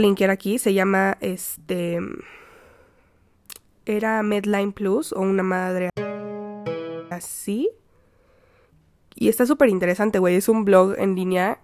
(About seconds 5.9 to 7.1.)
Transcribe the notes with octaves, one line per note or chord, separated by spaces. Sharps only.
G#3
E3